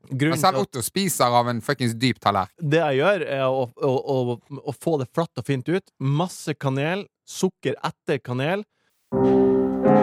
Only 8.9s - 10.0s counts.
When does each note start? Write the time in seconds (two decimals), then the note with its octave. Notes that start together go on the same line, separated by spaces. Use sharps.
9.12 C2 C3 G3
9.83 D3 G#3 C4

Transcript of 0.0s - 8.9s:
grunnen Men selv Otto spiser av en fuckings dyp tallerken. det jeg gjør, er å, å, å, å få det flatt og fint ut. Masse kanel, sukker etter kanel,